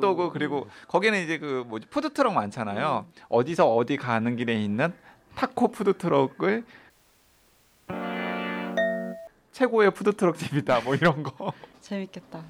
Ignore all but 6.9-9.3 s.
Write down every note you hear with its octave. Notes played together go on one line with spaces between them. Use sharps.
F2 F#3 A#3 D4
E5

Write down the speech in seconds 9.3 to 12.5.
최고의 푸드 트럭 집이다 뭐 이런 거. 재밌겠다.